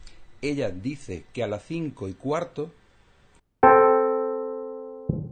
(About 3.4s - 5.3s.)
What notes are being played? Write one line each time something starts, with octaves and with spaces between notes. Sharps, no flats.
C4 A4 G5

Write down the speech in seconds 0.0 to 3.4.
ella dice que a las cinco y cuarto